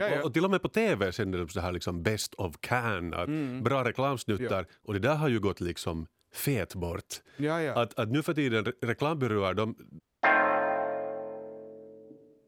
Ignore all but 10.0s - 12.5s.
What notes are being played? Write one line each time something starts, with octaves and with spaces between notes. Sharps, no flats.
A2 D#3 C4 F4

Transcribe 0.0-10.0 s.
Ja, ja. Och, och till och med på tv sände de så här liksom best of can, att bra reklamsnuttar. Och det där har ju gått liksom fet bort. Ja, ja. Att, att nu för tiden, re- reklambyråer, de,